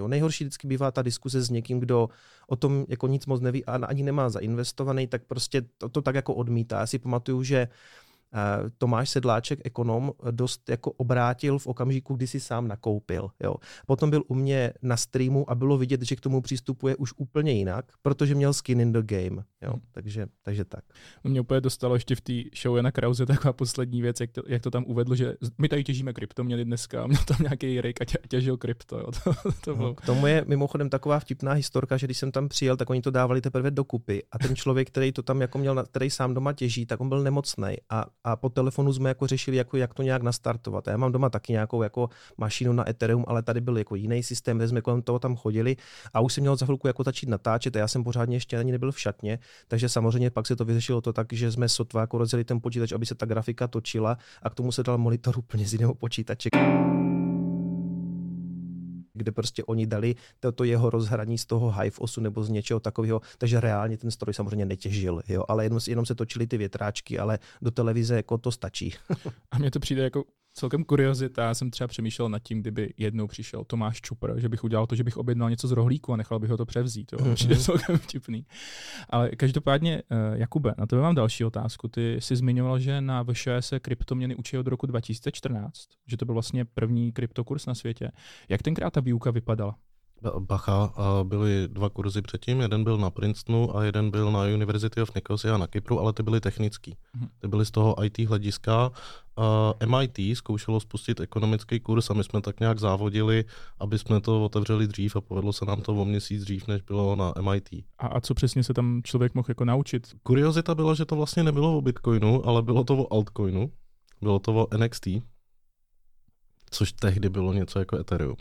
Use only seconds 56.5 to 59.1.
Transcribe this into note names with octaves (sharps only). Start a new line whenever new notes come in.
F2 C3 C#4 D4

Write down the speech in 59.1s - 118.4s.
kde prostě oni dali to, to jeho rozhraní z toho Hive osu nebo z něčeho takového, takže reálně ten stroj samozřejmě netěžil, jo, ale jenom, jenom se točily ty větráčky, ale do televize jako to stačí. a mně to přijde jako celkem kuriozita. Já jsem třeba přemýšlel nad tím, kdyby jednou přišel Tomáš Čupr, že bych udělal to, že bych objednal něco z rohlíku a nechal bych ho to převzít. To přijde mm-hmm. celkem vtipný. Ale každopádně, uh, Jakube, na to mám další otázku. Ty jsi zmiňoval, že na VŠE se kryptoměny učí od roku 2014, že to byl vlastně první kryptokurs na světě. Jak tenkrát ta výuka vypadala? Bacha, byly dva kurzy předtím, jeden byl na Princetonu a jeden byl na University of Nicosia na Kypru, ale ty byly technický. Mhm. Ty byly z toho IT hlediska. MIT zkoušelo spustit ekonomický kurz a my jsme tak nějak závodili, aby jsme to otevřeli dřív a povedlo se nám to o měsíc dřív, než bylo na MIT. A, a co přesně se tam člověk mohl jako naučit? Kuriozita byla, že to vlastně nebylo o Bitcoinu, ale bylo to o altcoinu. Bylo to o NXT, což tehdy bylo něco jako Ethereum.